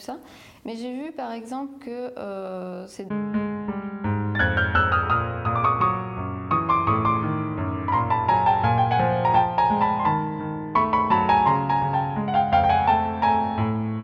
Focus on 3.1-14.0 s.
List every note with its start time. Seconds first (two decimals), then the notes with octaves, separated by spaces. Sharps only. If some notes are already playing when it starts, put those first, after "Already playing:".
Already playing: D3 G#3
3.34 G#3
3.68 G3
4.04 G#2
4.35 A6
4.39 F2 F#6 G#6
4.57 F6 G6
4.75 F2 E6 F#6
4.92 D#6 F6
5.10 A#2 D#6 F6
5.45 A#2 D#6
5.55 D6
5.64 C#6 D#6
5.80 F#3 C#6 D#6
6.17 F#2
6.51 E3 C#6 D#6
6.69 C6 D6
6.87 A2 C#6 D#6
7.05 C6 D6
7.23 D#3
7.57 F#2
7.88 B5
7.92 A#2 A#5 C6
8.10 A5 B5
8.28 F#3 G#5 A#5
8.46 G5 A5
8.63 A#2 G#5
8.78 G5
8.91 F#5 G#5
8.99 F3
9.25 A#5
9.34 F3 G5 A5
9.58 G#5 A#5
9.70 G#3
9.81 A5 B5
9.99 C6
10.05 D#3 A5 B5
10.40 D#3
10.75 A3 B5 C#6
10.93 B5 C#6
11.10 F#3 A5 B5
11.29 G#5 A#5
11.45 C#3 A#5 C6
11.69 G#5 A#5
11.82 C#3
11.93 G5 A5
12.16 G#3
12.28 F#5
12.34 F5 G5
12.52 F2 F5 G5
12.64 G5
12.69 F#5 G#5
12.87 A3 G5 A5
13.22 A3 G#5 A#5
13.58 A2